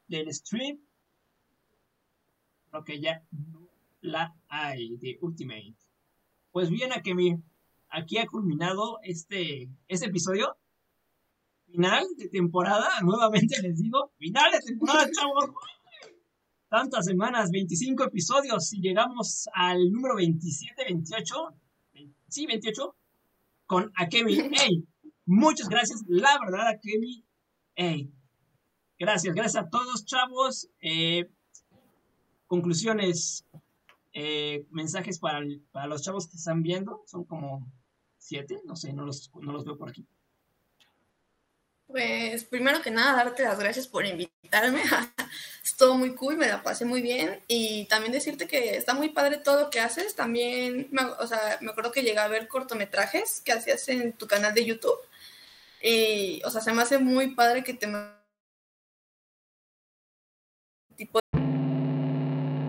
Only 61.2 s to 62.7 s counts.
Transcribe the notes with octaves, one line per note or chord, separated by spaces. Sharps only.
D3 E3 G3 C4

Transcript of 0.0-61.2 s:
del stream. Creo que ya no la hay de Ultimate. Pues bien, Akemi, aquí ha culminado este, este episodio. Final de temporada, nuevamente les digo, final de temporada, chavos. Tantas semanas, 25 episodios y llegamos al número 27, 28, sí, 28, con Akemi. Hey, muchas gracias, la verdad, Akemi. Hey, gracias, gracias a todos, chavos. Eh, conclusiones, eh, mensajes para, para los chavos que están viendo, son como siete, no sé, no los, no los veo por aquí. Pues primero que nada, darte las gracias por invitarme. Estuvo muy cool, me la pasé muy bien. Y también decirte que está muy padre todo lo que haces. También, o sea, me acuerdo que llegué a ver cortometrajes que hacías en tu canal de YouTube. Y, o sea, se me hace muy padre que te tipo